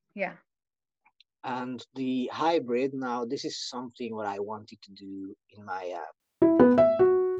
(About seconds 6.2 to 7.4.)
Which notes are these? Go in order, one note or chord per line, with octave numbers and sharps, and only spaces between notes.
E4
B3
E5
F#4